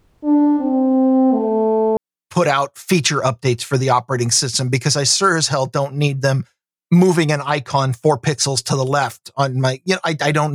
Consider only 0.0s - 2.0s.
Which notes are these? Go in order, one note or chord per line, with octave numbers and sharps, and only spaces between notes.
D4
C4
A3